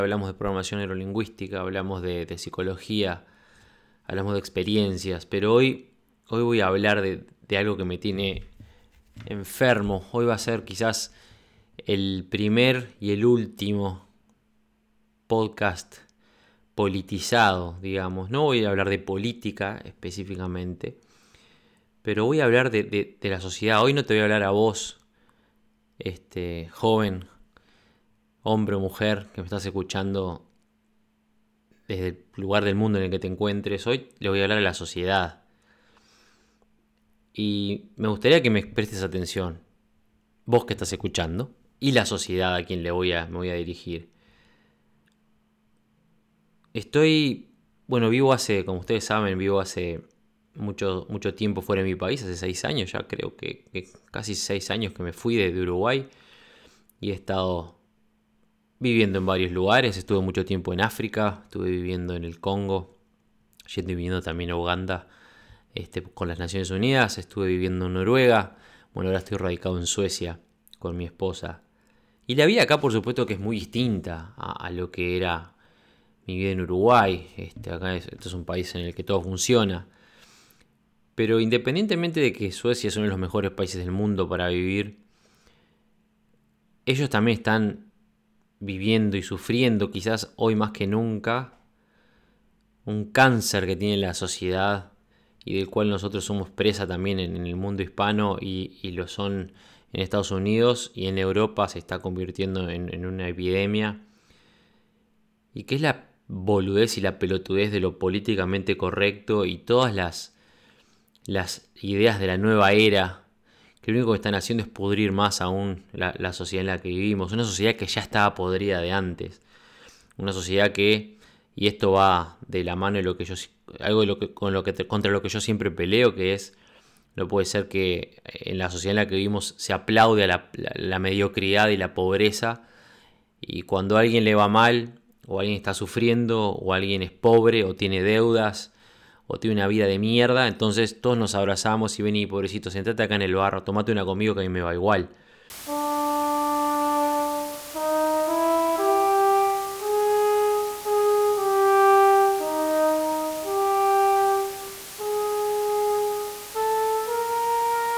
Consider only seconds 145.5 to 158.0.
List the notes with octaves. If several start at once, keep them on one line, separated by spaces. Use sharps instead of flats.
D4
D#4
E4
G4
G#4
G#4
G4
D#4
G4
G#4
A4
A#4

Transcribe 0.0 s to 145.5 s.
Hablamos de programación neurolingüística, hablamos de, psicología, hablamos de experiencias, pero hoy, hoy voy a hablar de, de, algo que me tiene enfermo. Hoy va a ser quizás el primer y el último podcast politizado, digamos. No voy a hablar de política específicamente, pero voy a hablar de, de, de la sociedad. Hoy no te voy a hablar a vos este, joven, hombre o mujer que me estás escuchando desde el lugar del mundo en el que te encuentres, hoy le voy a hablar a la sociedad. Y me gustaría que me prestes atención, vos que estás escuchando, y la sociedad a quien le voy a, me voy a dirigir. Estoy, bueno, vivo hace, como ustedes saben, vivo hace mucho, mucho tiempo fuera de mi país, hace seis años, ya creo que, casi seis años que me fui de, de, Uruguay y he estado viviendo en varios lugares, estuve mucho tiempo en África, estuve viviendo en el Congo, yendo y viviendo también a Uganda este, con las Naciones Unidas, estuve viviendo en Noruega, bueno, ahora estoy radicado en Suecia con mi esposa. Y la vida acá, por supuesto, que es muy distinta a, lo que era mi vida en Uruguay. Este, acá es, este es un país en el que todo funciona. Pero independientemente de que Suecia es uno de los mejores países del mundo para vivir, ellos también están viviendo y sufriendo, quizás hoy más que nunca, un cáncer que tiene la sociedad y del cual nosotros somos presa también en, el mundo hispano y, lo son en Estados Unidos y en Europa se está convirtiendo en, en una epidemia. Y que es la boludez y la pelotudez de lo políticamente correcto y todas las las ideas de la nueva era, que lo único que están haciendo es pudrir más aún la, la, sociedad en la que vivimos, una sociedad que ya estaba podrida de antes, una sociedad que, y esto va de la mano de lo que yo, algo de lo que, con lo que, contra lo que yo siempre peleo, que es, no puede ser que en la sociedad en la que vivimos se aplaude a la, la, la mediocridad y la pobreza, y cuando a alguien le va mal, o alguien está sufriendo, o alguien es pobre, o tiene deudas, o tiene una vida de mierda, entonces todos nos abrazamos y vení, pobrecito, sentate acá en el barro, tomate una conmigo que a mí me va igual.